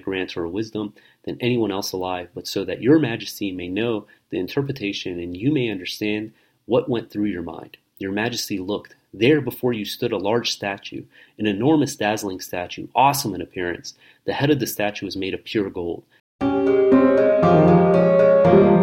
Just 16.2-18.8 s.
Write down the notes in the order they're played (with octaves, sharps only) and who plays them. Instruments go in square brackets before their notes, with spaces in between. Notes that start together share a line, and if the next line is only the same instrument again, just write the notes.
[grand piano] C#4 [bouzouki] G4
[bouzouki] G#3
[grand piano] C4 [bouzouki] C#4
[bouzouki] G#3
[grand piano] F3 [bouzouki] G4
[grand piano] D#3
[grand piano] F3 [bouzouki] G#3
[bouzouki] C#4
G#3
[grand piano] F3 [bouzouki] A#3
[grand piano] G3
F3